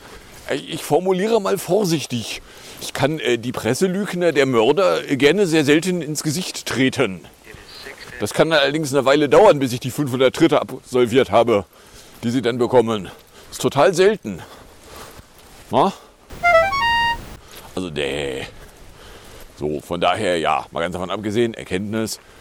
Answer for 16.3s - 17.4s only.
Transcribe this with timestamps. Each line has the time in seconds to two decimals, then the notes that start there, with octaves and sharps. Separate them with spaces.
16.44 F5
16.53 E5
16.62 G5
16.72 C#6
16.81 A#5